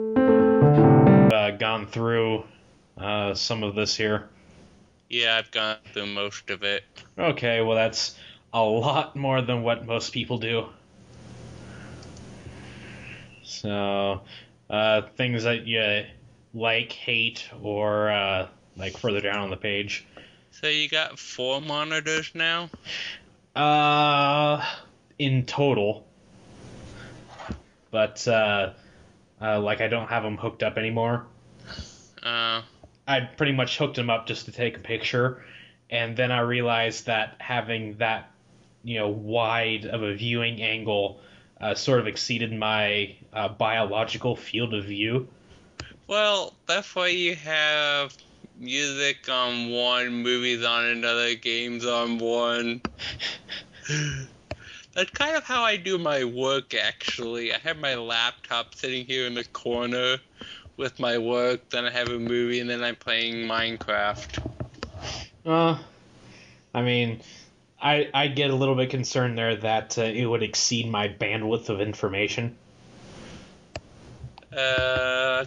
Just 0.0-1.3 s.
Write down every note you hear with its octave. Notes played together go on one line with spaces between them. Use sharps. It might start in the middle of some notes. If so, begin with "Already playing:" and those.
Already playing: A3
C4
A3
C4
D3
A2
C3
G3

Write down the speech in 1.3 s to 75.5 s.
uh, gone through uh, some of this here. Yeah, I've gone through most of it. Okay, well that's a lot more than what most people do. So, uh, things that you like, hate, or uh, like further down on the page. So you got four monitors now? Uh, in total. But uh, uh, like I don't have them hooked up anymore. Uh, I pretty much hooked him up just to take a picture, and then I realized that having that, you know, wide of a viewing angle uh, sort of exceeded my uh, biological field of view. well, that's why you have music on one, movies on another, games on one. That's kind of how I do my work, actually. I have my laptop sitting here in the corner with my work, then I have a movie, and then I'm playing Minecraft. Uh, I mean, I I get a little bit concerned there that uh, it would exceed my bandwidth of information. Uh,